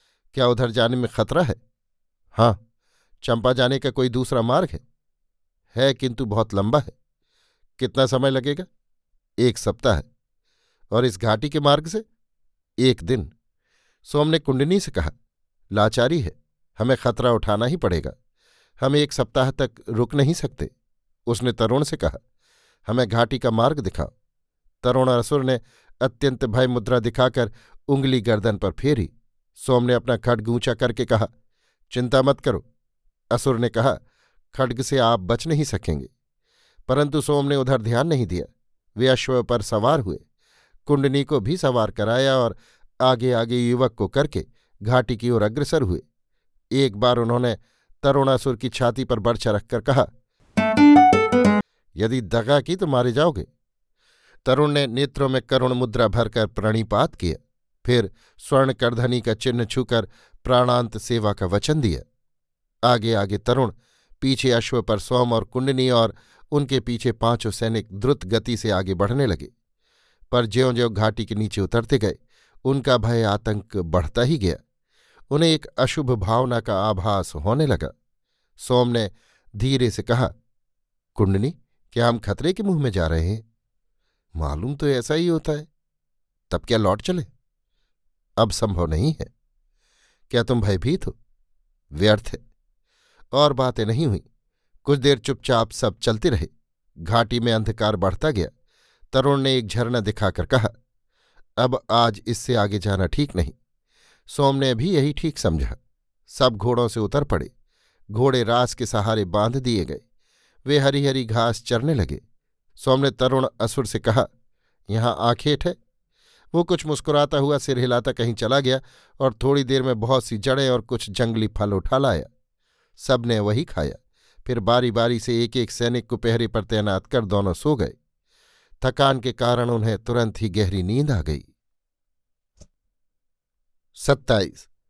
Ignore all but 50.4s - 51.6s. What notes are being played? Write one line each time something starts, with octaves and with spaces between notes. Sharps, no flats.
A3
D4
F#5
A4
B3
G#3